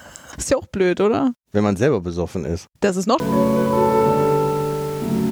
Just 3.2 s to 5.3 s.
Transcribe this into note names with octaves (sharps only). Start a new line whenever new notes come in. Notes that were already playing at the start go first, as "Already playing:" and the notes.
Already playing: C#3 F#3 A3 B4
C#5
B4
A4
A4
D3 G3
C#3 F#3 A3